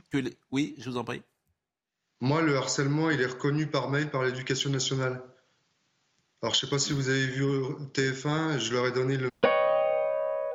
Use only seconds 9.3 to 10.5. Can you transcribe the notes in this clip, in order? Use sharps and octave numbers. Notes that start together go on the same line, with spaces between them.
B4 C#5 D#5 G5 C#6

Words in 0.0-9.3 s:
que oui, je vous en prie. Moi, le harcèlement, il est reconnu par mail par l'éducation nationale. Alors, je sais pas si vous avez vu au TF1, je leur ai donné le